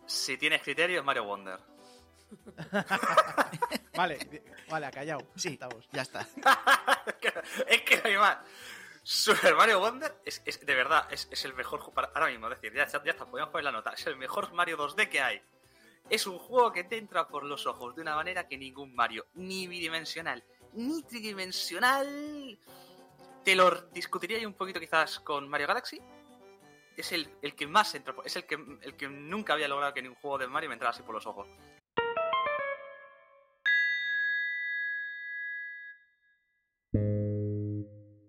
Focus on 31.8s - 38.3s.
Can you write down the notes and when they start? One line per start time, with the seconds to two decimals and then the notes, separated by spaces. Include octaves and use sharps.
31.98 A#4
32.17 E5
32.33 C6
32.46 D5
32.59 C#5
33.66 G#6 B6
36.94 G#2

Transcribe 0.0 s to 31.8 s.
Si tienes criterio, es Mario Wonder. Vale, vale, ha callado. Sí, Estamos. ya está. es, que, no hay más. Super Mario Wonder es, es- de verdad, es, es el mejor juego para ahora mismo. Es decir, ya, ya está, podemos poner la nota. Es el mejor Mario 2D que hay. Es un juego que te entra por los ojos de una manera que ningún Mario, ni bidimensional, ni tridimensional. Te lo discutiría yo un poquito quizás con Mario Galaxy. Es el, el que más entra, es el que, el que nunca había logrado que ningún juego de Mario me entrara así por los ojos.